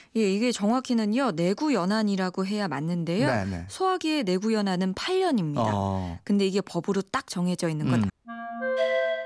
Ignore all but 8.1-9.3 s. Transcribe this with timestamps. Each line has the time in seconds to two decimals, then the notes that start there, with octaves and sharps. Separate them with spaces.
8.27 A#3
8.61 C5
8.78 E5